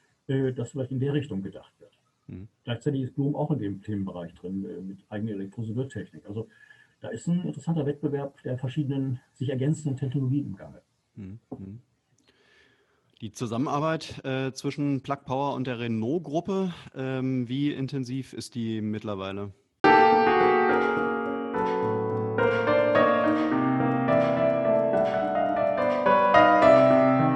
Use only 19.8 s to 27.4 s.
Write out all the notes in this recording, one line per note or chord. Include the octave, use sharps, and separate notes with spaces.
A#3 G4 A4
A#3
F#4 G#4
A#3
C#4 G#4 A#4
A#3
C#4
F#3 A4 B4
A2
A2
A#3 A#4 C5
D4 C5 D5
A#3 C#5 D#5
D#4
C3
A#3
E3 D5 E5
E3 D5 E5
A3 D5 E5
G3 E5 F#5
E5 F#5
D4
D#5 F5
D4
D5 E5
B3 C5 D5
G3 B4 C#5
D#4 D#5 F5
C3 D5 E5
C3
D#3